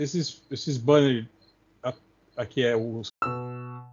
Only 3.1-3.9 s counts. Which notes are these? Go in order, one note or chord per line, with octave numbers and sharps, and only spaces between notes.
B2 E6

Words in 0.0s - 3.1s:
esses, esses banners? Aqui é, os